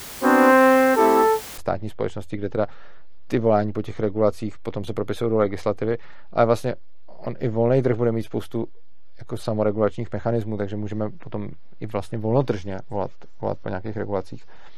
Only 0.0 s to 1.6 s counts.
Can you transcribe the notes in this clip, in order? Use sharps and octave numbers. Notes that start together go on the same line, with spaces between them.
B3 C4 D4 F#4 C5
A3 C4 E4 G4 A4